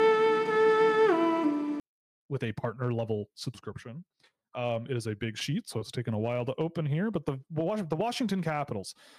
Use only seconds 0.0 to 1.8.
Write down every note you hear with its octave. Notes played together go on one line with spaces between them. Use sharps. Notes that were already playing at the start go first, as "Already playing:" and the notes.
Already playing: A4
A4
E4
D4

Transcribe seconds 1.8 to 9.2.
with a partner level subscription. Um, it is a big sheet, so it's taken a while to open here. But the the Washington Capitals.